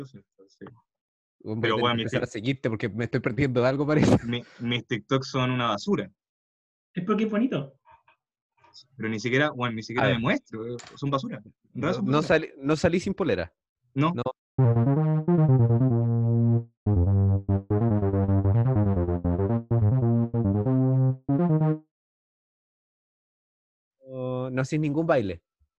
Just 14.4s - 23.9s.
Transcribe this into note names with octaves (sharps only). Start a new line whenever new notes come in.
C3
A#2
A#2
C#3
D#3
F3
D#3
C3
A#2
A#2
C3
A#2
G#2
F2
G2
G2
G#2
A#2
G#2
G2
G2
G2
G2
A#2
C3
G#2
G2
F2
F2
F2
G2
A#2
A#2
G#2
C3
A#2
A#2
G2
G#2
C3
C#3
F3
D#3
D#3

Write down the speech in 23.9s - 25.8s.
no, no haces ningún baile.